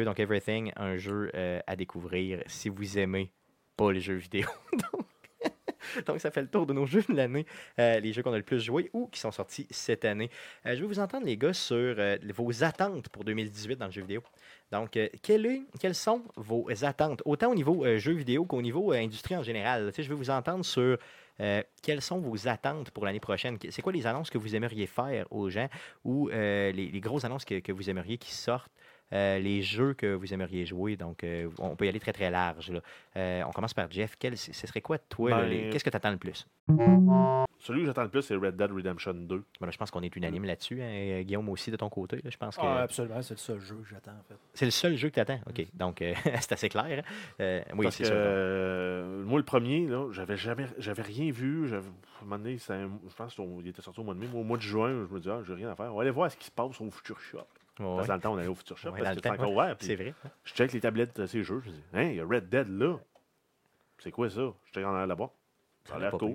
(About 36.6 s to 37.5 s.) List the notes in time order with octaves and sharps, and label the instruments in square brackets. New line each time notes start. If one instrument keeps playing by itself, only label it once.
[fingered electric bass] D#3
[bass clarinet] A#2
[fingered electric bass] F#3
[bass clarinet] C3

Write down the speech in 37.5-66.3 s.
Celui que j'attends le plus, c'est Red Dead Redemption 2. Ben là, je pense qu'on est unanime là-dessus. hein, Guillaume aussi, de ton côté. là, je pense que Ah, absolument, c'est le seul jeu que j'attends en fait. c'est le seul jeu que tu attends. OK. Donc, euh, c'est assez clair. hein. Euh, oui, Parce c'est que sûr. euh, moi, le premier, là, j'avais jamais j'avais rien vu. J'avais, à un moment donné, c'est un- je pense qu'il était sorti au mois de mai. Moi, Au mois de juin, je me disais, ah, j'ai rien à faire. On va aller voir ce qui se passe au Future Shop. Parce que dans le temps, on allait au Future Shop. Ouais, parce que c'est temps, encore ouais. ouvert. puis c'est vrai. Je check les tablettes de ces jeux. Je me dis, hein, il y a Red Dead là. C'est quoi ça? J'étais en arrière là-bas. Ça a l'air Pas cool.